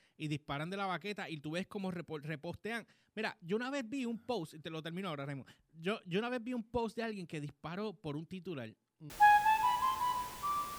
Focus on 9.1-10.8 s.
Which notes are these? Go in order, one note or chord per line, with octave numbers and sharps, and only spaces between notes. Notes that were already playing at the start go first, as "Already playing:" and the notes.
G#5
A5
B5
C6
B5
D6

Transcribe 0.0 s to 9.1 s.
y disparan de la baqueta y tú ves cómo repo- repostean. Mira, yo una vez vi un post, y te lo termino ahora, Raymond. Yo, yo una vez vi un post de alguien que disparó por un titular